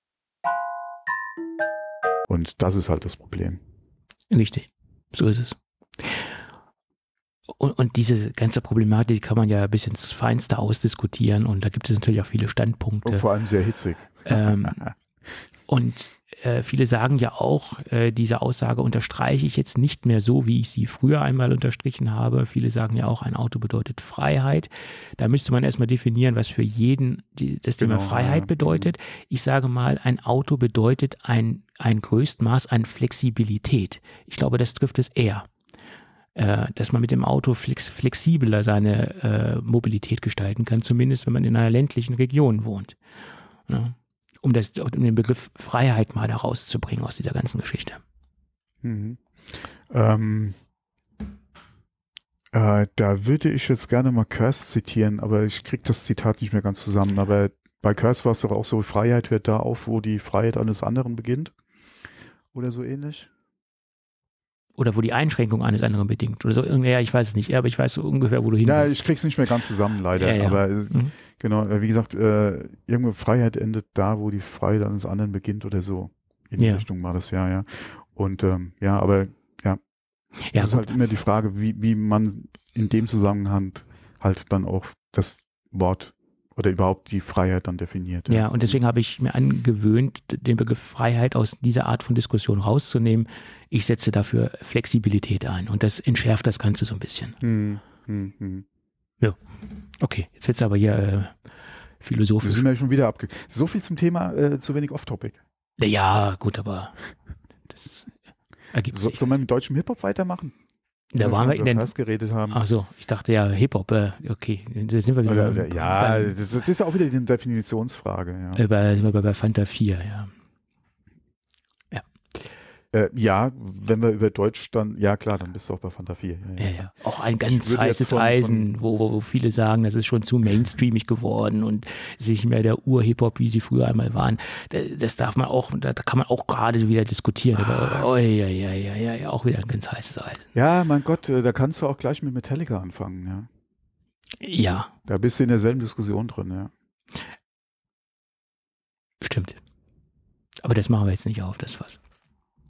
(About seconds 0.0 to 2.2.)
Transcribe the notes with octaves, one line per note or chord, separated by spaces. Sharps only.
F5 G#5 B5 C6 F#6
B5 C6 A6 A#6
E4
D#5 G#5 G6
A#4 C#5 E5 F#5 D#6 G6